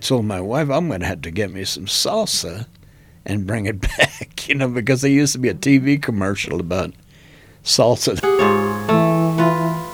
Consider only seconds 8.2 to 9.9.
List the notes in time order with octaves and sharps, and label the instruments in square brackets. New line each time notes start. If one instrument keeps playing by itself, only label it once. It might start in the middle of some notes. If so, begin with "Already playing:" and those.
[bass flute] G4 [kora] G#4 F#5
[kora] G#2 F4 C#5
[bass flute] E3 [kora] A3
[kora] F4 B4